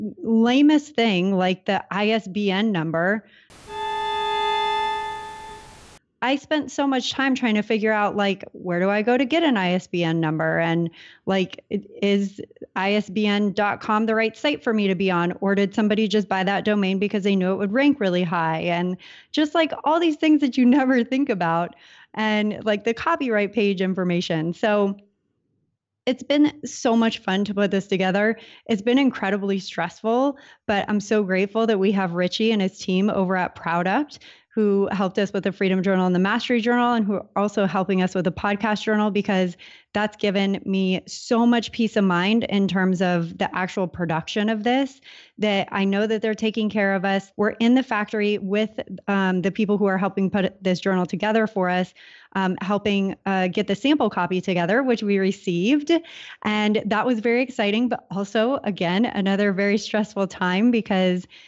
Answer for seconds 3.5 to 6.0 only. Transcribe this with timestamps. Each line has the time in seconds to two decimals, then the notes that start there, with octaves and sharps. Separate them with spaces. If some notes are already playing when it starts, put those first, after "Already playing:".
3.68 G#4 A5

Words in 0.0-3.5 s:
lamest thing, like the ISBN number,